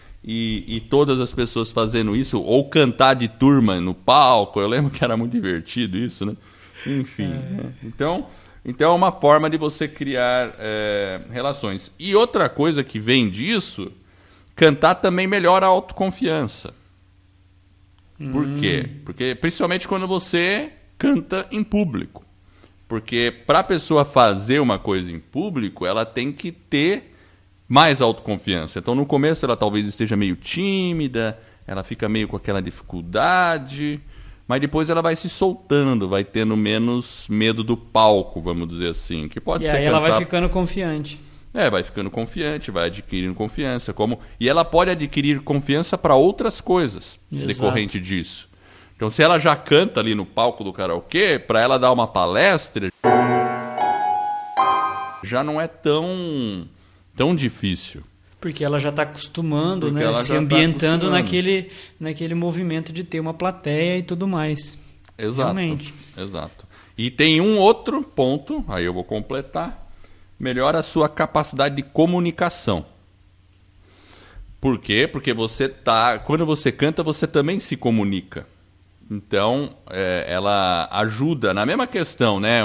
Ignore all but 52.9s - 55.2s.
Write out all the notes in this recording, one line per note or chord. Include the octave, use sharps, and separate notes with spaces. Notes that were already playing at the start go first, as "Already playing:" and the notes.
B2 A#3 F#4 F#5 G5
F#5 G#5
G5 C6 D#6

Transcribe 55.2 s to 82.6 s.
já não é tão, tão difícil. Porque ela já está acostumando, Porque né? Se tá ambientando tá naquele, naquele movimento de ter uma plateia e tudo mais. Exato. Realmente. Exato. E tem um outro ponto, aí eu vou completar. Melhora a sua capacidade de comunicação. Por quê? Porque você tá. Quando você canta, você também se comunica. Então, é, ela ajuda na mesma questão, né?